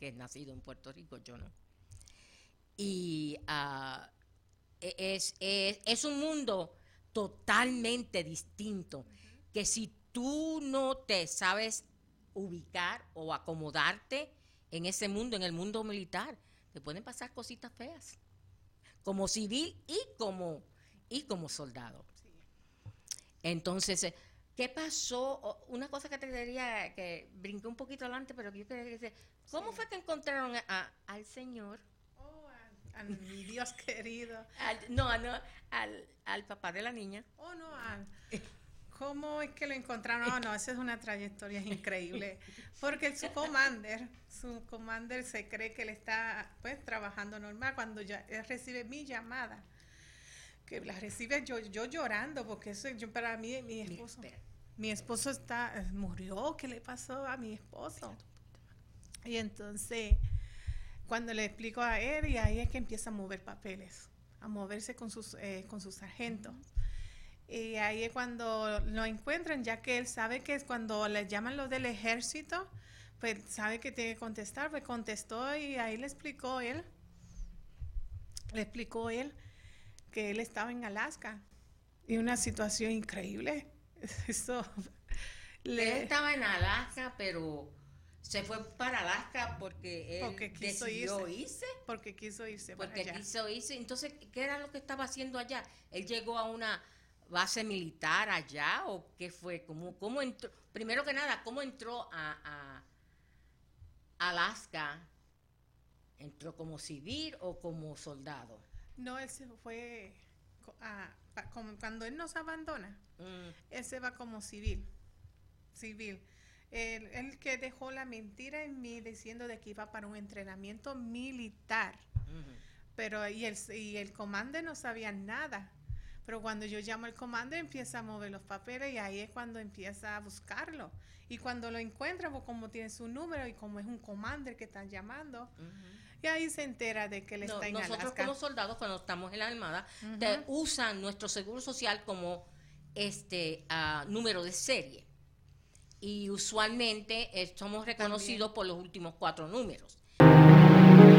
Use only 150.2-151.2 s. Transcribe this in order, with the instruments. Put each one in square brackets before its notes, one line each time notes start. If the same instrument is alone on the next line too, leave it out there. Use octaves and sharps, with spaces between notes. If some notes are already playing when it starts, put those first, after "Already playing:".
Already playing: [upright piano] E2 C3 E3 C4 [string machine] D#3
[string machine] F#3
[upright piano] G#3 D#4 G#4